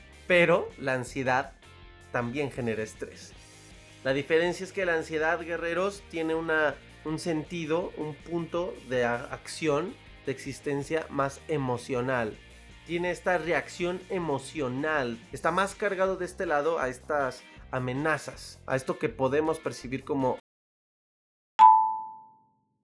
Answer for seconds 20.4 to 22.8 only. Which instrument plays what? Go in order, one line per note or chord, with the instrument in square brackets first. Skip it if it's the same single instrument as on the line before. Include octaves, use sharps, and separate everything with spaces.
[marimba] A5 B5